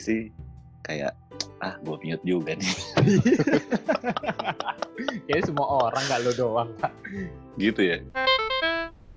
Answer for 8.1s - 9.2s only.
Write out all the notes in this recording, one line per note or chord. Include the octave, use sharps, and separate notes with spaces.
C4
C5
A4
C5
E4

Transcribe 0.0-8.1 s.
sih kayak ah gue mute juga nih. Kayaknya semua orang nggak lo doang pak gitu ya?